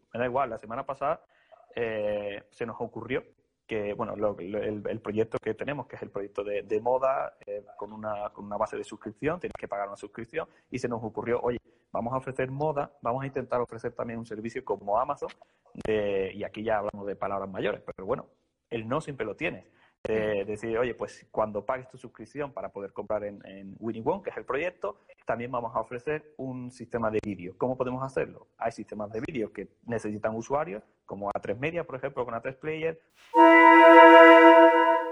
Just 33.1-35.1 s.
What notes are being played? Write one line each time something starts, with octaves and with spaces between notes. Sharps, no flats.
E4 B4 A#5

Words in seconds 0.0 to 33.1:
Me da igual, la semana pasada eh, se nos ocurrió que, bueno, el, proyecto que tenemos, que es el proyecto de, moda, eh, con, una, con una base de suscripción, tienes que pagar una suscripción, y se nos ocurrió, oye, vamos a ofrecer moda, vamos a intentar ofrecer también un servicio como Amazon, y aquí ya hablamos de palabras mayores, pero bueno, el no siempre lo tienes. Eh, decir, oye, pues cuando pagues tu suscripción para poder comprar en, en Winnie One, que es el proyecto, también vamos a ofrecer un sistema de vídeo. ¿Cómo podemos hacerlo? Hay sistemas de vídeo que necesitan usuarios, como A3 Media, por ejemplo, con A3 Player